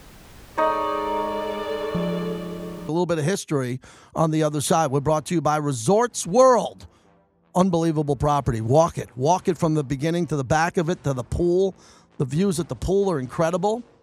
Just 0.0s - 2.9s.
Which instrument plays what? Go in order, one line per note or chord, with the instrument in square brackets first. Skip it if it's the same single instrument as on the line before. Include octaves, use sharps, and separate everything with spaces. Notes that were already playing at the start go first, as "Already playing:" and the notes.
[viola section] G#3 A4 D5 [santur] D#4 C#5
[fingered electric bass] F3